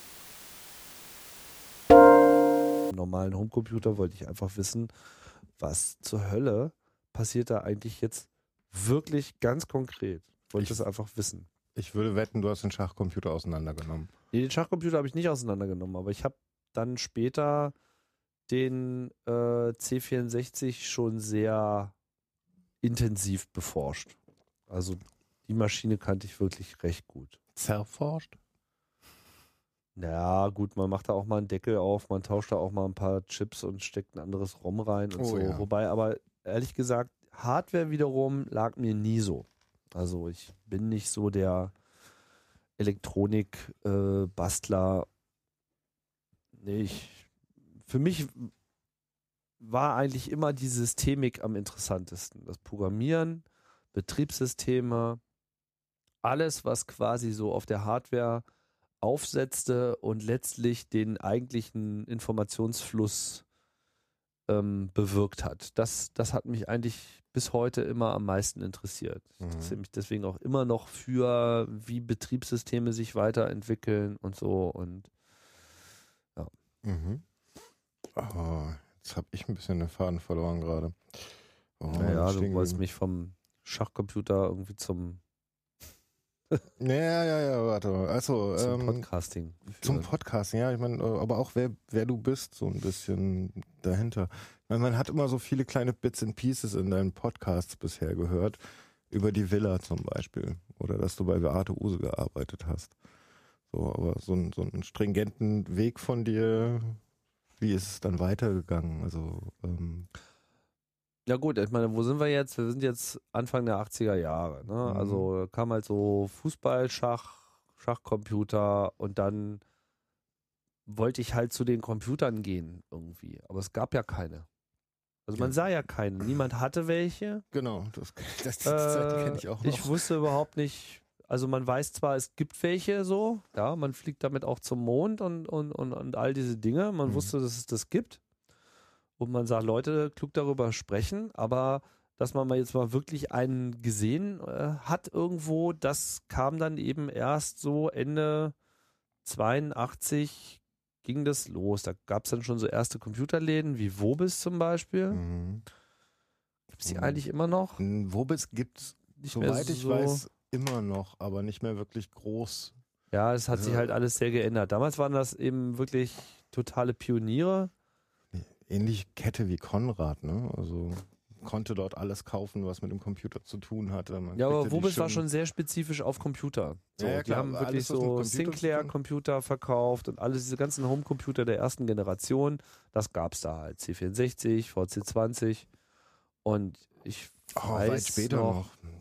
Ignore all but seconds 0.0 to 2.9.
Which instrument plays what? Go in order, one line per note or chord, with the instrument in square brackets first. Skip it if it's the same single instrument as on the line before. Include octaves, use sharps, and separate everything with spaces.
[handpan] D4 A#4 C5 F5